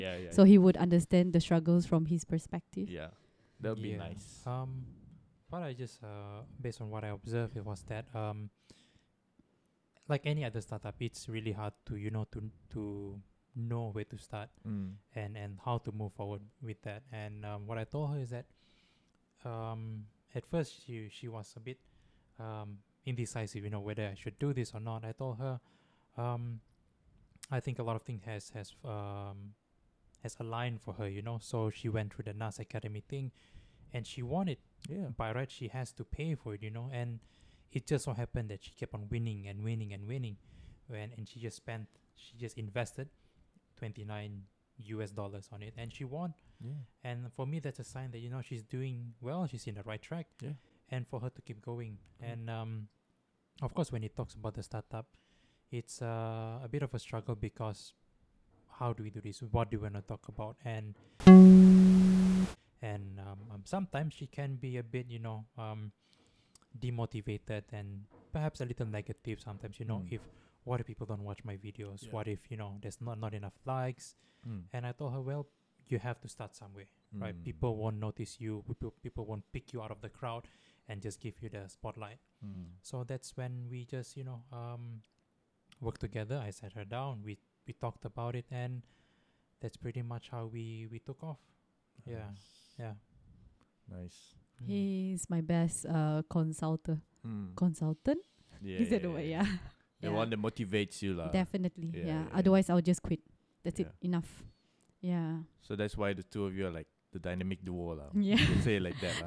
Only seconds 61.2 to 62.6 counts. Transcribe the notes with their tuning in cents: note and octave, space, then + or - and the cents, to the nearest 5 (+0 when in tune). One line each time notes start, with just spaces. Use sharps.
F#3 +15